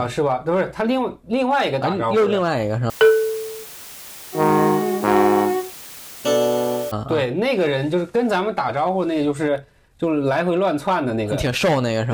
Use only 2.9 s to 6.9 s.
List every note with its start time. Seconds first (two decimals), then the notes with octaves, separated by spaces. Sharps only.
3.01 A4
4.36 D#3 G#3 F#4
5.03 G#2 F#4
6.25 B2 D4 A4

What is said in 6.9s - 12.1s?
啊，对，那个人就是跟咱们打招呼那个就是就是来回乱窜的那个。挺瘦那个是吧？